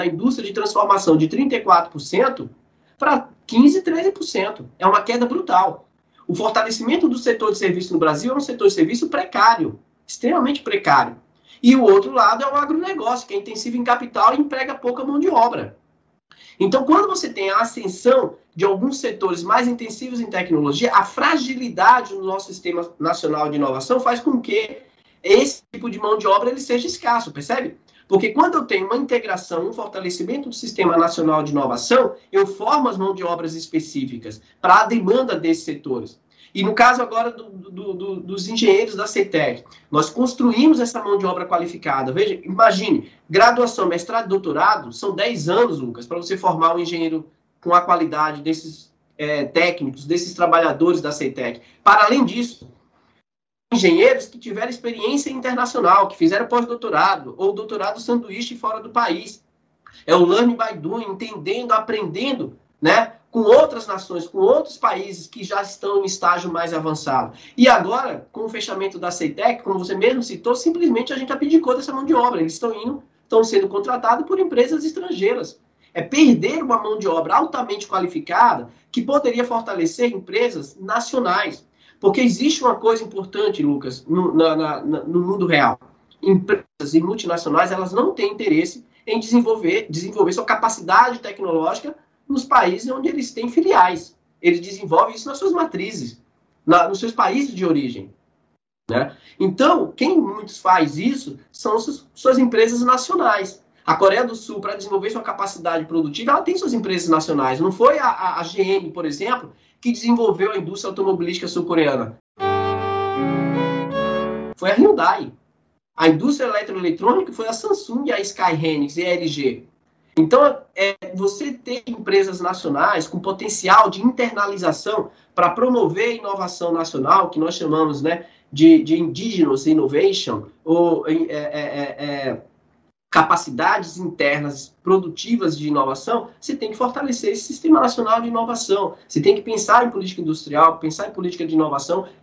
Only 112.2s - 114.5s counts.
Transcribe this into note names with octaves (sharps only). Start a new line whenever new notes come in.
G2 D3 A3 G4
G4
C#3 E3 G3 C#4 E4
B4
D2 D3 F#3 C#5